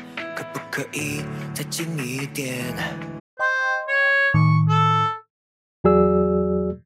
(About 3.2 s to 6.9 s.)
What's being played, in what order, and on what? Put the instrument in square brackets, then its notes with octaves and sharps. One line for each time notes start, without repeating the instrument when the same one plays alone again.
[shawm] C5 [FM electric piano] D#5 G5 C6
[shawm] C#5
[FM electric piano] A2 D#3 [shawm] C#6
[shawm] A4
[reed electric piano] E2 F#3 F#4 G#4 D5 E6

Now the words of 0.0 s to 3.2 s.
可不可以再近一点？